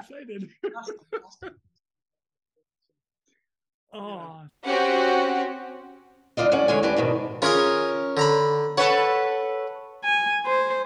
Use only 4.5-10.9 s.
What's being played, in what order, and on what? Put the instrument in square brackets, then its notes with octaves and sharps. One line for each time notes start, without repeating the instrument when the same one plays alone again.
[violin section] C4 C#4 F#4 G4 F#5
[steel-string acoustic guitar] D2 D#3 F4 D5 D#5
E2 F#3 G3 C#4 D5 F#5
E2 D3 G#3 C#5 G#5
D2 E3 D4 G4 G#5
F2 G#2 B2 D#3
[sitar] C#4 A#4 [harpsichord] F4 G#4 D#5
[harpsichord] D3 A#5 B5
[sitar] A4 B4 C#5 [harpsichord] F#5
[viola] G#5
C5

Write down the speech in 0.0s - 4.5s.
excited. oh, yeah.